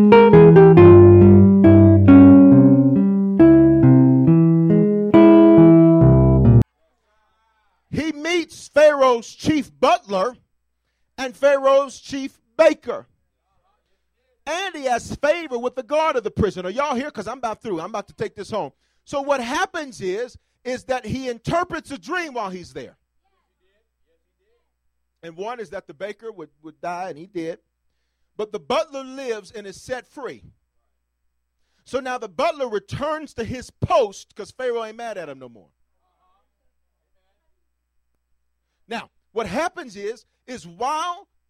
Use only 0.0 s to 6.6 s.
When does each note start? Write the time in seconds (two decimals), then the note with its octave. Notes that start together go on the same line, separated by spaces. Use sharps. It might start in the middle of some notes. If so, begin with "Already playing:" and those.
Already playing: G#3
0.12 A#4
0.33 E3 G#4
0.56 G4
0.77 G2 F4
1.21 G3
1.64 G2 E4
2.08 G3 C#4
2.51 C3
2.96 G3
3.39 C#2 E4
3.83 C3
4.27 E3
4.70 G#3
5.14 G#3 E4
5.57 E3
6.01 C2
6.45 A#2